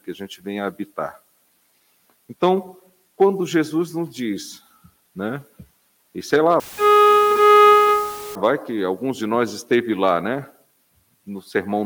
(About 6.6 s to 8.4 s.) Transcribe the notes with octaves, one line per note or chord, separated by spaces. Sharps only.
G#4
G#4